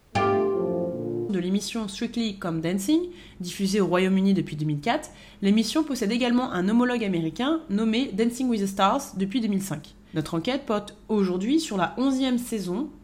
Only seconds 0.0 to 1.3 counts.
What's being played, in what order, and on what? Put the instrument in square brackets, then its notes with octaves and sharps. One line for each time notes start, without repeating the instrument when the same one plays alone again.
[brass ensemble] G1 A3 [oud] F4 G4
[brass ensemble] F#2 A2 F3
A#2 D3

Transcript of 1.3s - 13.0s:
de l'émission Strictly Come Dancing, diffusée au Royaume-Uni depuis 2004, l'émission possède également un homologue américain nommé Dancing with the Stars depuis 2005. Notre enquête porte aujourd'hui sur la 11e saison,